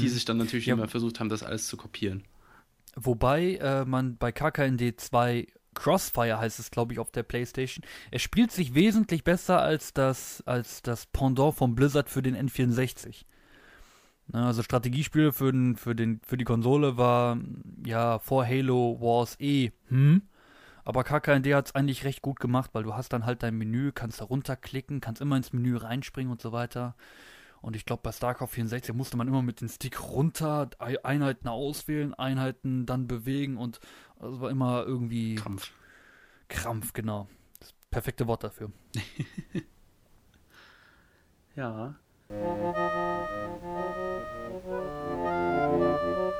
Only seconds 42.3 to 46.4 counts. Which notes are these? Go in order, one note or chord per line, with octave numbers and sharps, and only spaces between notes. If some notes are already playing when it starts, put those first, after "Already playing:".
Already playing: G#2
F3
F3
F3 D#5
F3
G#2
G#2
F3
F3
F#3 D#5
F#3
A#2
A#2
F#3
F#3
B4
D3 D5
F2
F3
D#5
F2 F5
D3
F2
D3 D5
F2
F#3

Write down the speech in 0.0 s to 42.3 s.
die sich dann natürlich ja. immer versucht haben, das alles zu kopieren. Wobei äh, man bei KKND 2 Crossfire heißt es, glaube ich, auf der PlayStation. Er spielt sich wesentlich besser als das, als das Pendant von Blizzard für den N64. Also Strategiespiele für, den, für, den, für die Konsole war ja vor Halo Wars eh, hm? Aber KKND hat es eigentlich recht gut gemacht, weil du hast dann halt dein Menü, kannst da runterklicken, kannst immer ins Menü reinspringen und so weiter. Und ich glaube, bei StarCraft 64 musste man immer mit dem Stick runter Einheiten auswählen, Einheiten dann bewegen und es war immer irgendwie. Krampf. Krampf, genau. Das perfekte Wort dafür. ja.